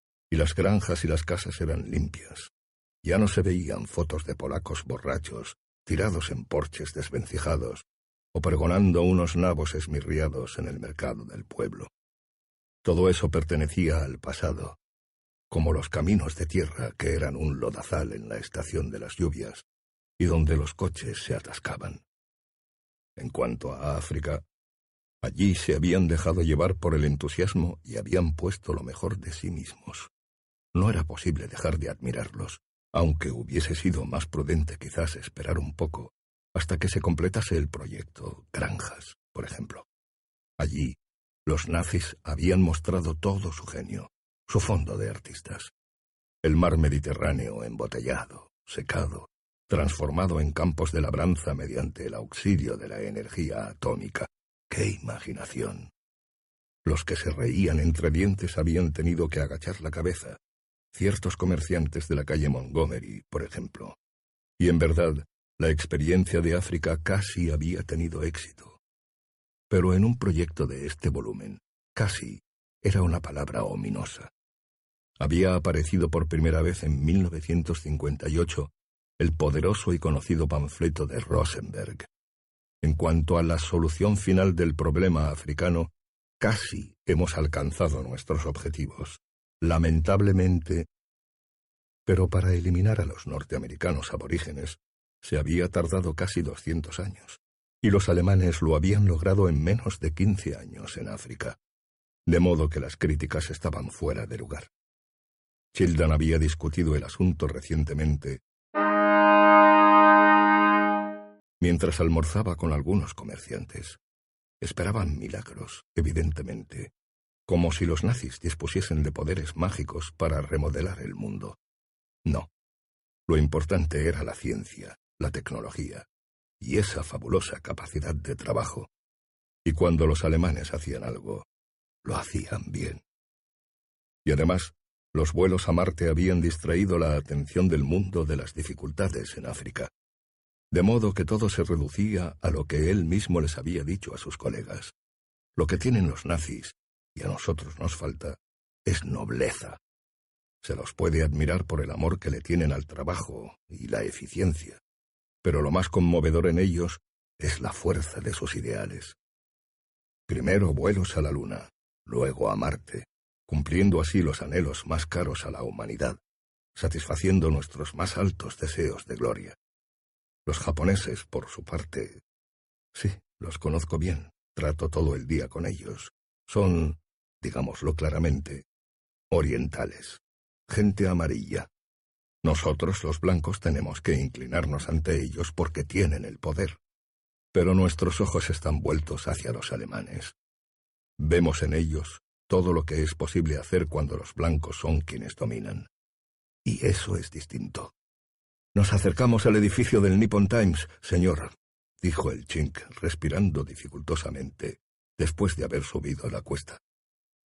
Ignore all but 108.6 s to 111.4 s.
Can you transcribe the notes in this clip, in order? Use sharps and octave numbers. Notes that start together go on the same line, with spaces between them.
G#3 D#4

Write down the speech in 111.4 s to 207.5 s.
mientras almorzaba con algunos comerciantes. Esperaban milagros, evidentemente, como si los nazis dispusiesen de poderes mágicos para remodelar el mundo. No. Lo importante era la ciencia, la tecnología y esa fabulosa capacidad de trabajo. Y cuando los alemanes hacían algo, lo hacían bien. Y además, los vuelos a Marte habían distraído la atención del mundo de las dificultades en África, de modo que todo se reducía a lo que él mismo les había dicho a sus colegas. Lo que tienen los nazis, y a nosotros nos falta, es nobleza. Se los puede admirar por el amor que le tienen al trabajo y la eficiencia, pero lo más conmovedor en ellos es la fuerza de sus ideales. Primero vuelos a la Luna, luego a Marte, cumpliendo así los anhelos más caros a la humanidad, satisfaciendo nuestros más altos deseos de gloria. Los japoneses, por su parte, sí, los conozco bien, trato todo el día con ellos, son, digámoslo claramente, orientales gente amarilla. Nosotros los blancos tenemos que inclinarnos ante ellos porque tienen el poder. Pero nuestros ojos están vueltos hacia los alemanes. Vemos en ellos todo lo que es posible hacer cuando los blancos son quienes dominan. Y eso es distinto. Nos acercamos al edificio del Nippon Times, señor, dijo el chink, respirando dificultosamente, después de haber subido la cuesta.